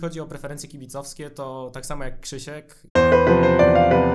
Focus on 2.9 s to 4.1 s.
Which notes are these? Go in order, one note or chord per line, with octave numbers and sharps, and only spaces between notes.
E2 C5
B4
C3 F3 B3 B4
C5
E2 D5
F5
C3 F3 B3 B4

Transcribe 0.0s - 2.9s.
chodzi o preferencje kibicowskie, to tak samo jak Krzysiek,